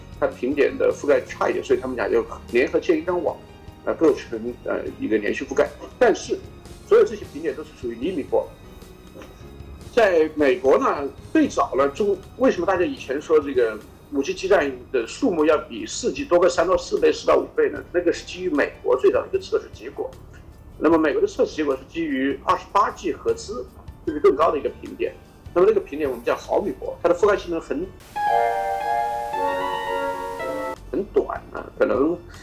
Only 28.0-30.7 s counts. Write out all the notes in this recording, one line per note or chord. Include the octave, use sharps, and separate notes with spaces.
G#5
A#4 D5 F5 G5
A#4 D5 F5 G#5
C#4 F#4 A#4 C#5 A5
A#5
B5
A#5
C#4 F#4 A#4 C#5 A#5
D4 F#4 A4 C5 E5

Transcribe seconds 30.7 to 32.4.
很短啊，可能